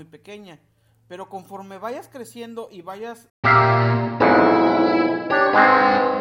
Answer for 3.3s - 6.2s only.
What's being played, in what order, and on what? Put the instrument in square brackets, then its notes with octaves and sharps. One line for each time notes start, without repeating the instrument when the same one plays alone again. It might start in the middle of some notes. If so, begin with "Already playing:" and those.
[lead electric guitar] A#2 [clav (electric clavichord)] G4 E5 F5
[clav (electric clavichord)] B1 F2 G#2 [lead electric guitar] E4
[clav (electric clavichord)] D4 G4 [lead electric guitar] C#5
[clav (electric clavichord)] G#2 G#3 C4 [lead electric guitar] B4 G5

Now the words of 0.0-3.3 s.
pequeña. Pero conforme vayas creciendo y vayas